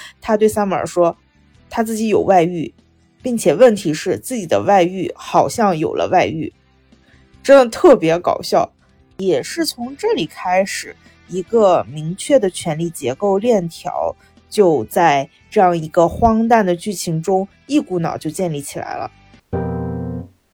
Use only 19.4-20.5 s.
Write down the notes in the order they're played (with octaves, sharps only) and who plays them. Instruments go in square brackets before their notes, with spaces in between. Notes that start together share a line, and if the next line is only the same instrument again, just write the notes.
[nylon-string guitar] F2 B2 C4 G4 A#4 D#5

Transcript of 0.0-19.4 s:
他对萨姆尔说，他自己有外遇，并且问题是自己的外遇好像有了外遇，真的特别搞笑。也是从这里开始，一个明确的权力结构链条就在这样一个荒诞的剧情中一股脑就建立起来了。